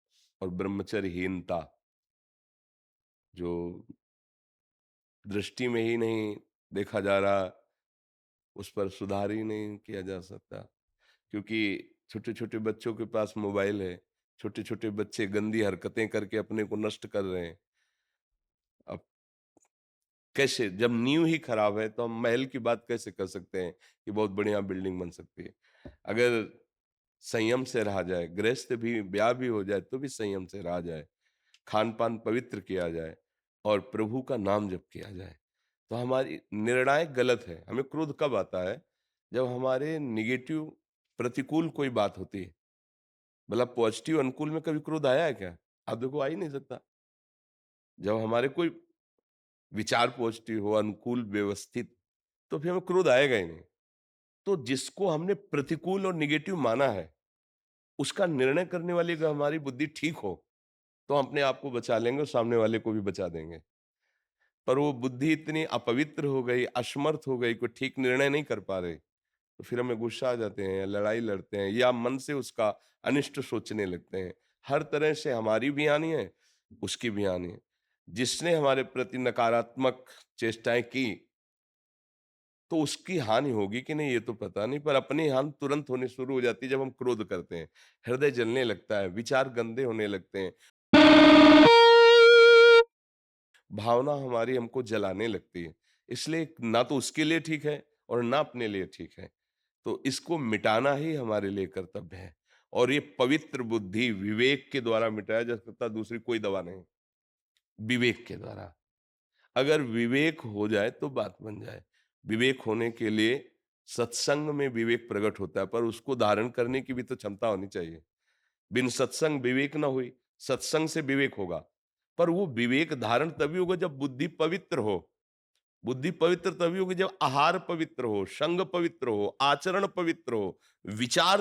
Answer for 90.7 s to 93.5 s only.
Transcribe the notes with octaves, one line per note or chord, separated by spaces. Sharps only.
D4 D#4
A#4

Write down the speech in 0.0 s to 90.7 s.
और ब्रह्मचर्यहीनता, जो दृष्टि में ही नहीं देखा जा रहा, उस पर सुधार ही नहीं किया जा सकता। क्योंकि छोटे छोटे बच्चों के पास मोबाइल है छोटे छोटे बच्चे गंदी हरकतें करके अपने को नष्ट कर रहे हैं। अब कैसे, जब नींव ही खराब है तो हम महल की बात कैसे कर सकते हैं? कि बहुत बढ़िया बिल्डिंग बन सकती है। अगर संयम से रहा जाए, गृहस्थ भी, ब्याह भी हो जाए तो भी संयम से रहा जाए खान पान पवित्र किया जाए और प्रभु का नाम जप किया जाए। तो हमारी निर्णय गलत है। हमें क्रोध कब आता है? जब हमारे निगेटिव, प्रतिकूल कोई बात होती है। मतलब पॉजिटिव, अनुकूल में कभी क्रोध आया है क्या? आप देखो, आ ही नहीं सकता। जब हमारे कोई विचार पॉजिटिव हो, अनुकूल, व्यवस्थित तो फिर हमें क्रोध आएगा ही नहीं। तो जिसको हमने प्रतिकूल और निगेटिव माना है, उसका निर्णय करने वाली अगर हमारी बुद्धि ठीक हो तो हम अपने आप को बचा लेंगे और सामने वाले को भी बचा देंगे। पर वो बुद्धि इतनी अपवित्र हो गई, असमर्थ हो गई कोई ठीक निर्णय नहीं कर पा रहे तो फिर हमें गुस्सा आ जाते हैं लड़ाई लड़ते हैं या मन से उसका अनिष्ट सोचने लगते हैं। हर तरह से हमारी भी आनी है, उसकी भी आनी है। जिसने हमारे प्रति नकारात्मक चेष्टाएँ की तो उसकी हानि होगी कि नहीं, ये तो पता नहीं, पर अपनी हानि तुरंत होने शुरू हो जाती है जब हम क्रोध करते हैं। हृदय जलने लगता है, विचार गंदे होने लगते हैं,